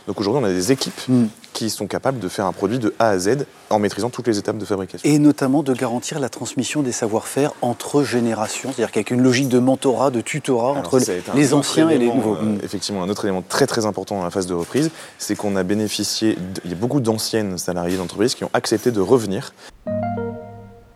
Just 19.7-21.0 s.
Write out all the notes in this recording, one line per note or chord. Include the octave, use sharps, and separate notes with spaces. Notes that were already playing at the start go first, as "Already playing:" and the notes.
G#2 G3 A#3 D#5
F5
A#4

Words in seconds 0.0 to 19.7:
Donc aujourd'hui, on a des équipes Mm. qui sont capables de faire un produit de A à Z en maîtrisant toutes les étapes de fabrication. Et notamment de garantir la transmission des savoir-faire entre générations, c'est-à-dire qu'avec une logique de mentorat, de tutorat Alors, entre les anciens et les nouveaux. euh, Mm. effectivement, un autre élément très très important dans la phase de reprise, c'est qu'on a bénéficié, il y a beaucoup d'anciennes salariées d'entreprise qui ont accepté de revenir